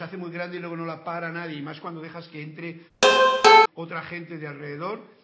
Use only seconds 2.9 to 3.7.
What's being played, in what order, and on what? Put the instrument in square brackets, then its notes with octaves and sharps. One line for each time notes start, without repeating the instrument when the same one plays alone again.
[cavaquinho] C5
A4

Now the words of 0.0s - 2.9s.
hace muy grande y luego no la para nadie, y más cuando dejas que entre